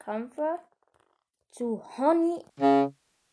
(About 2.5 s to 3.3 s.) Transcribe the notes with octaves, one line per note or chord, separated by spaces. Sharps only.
C#3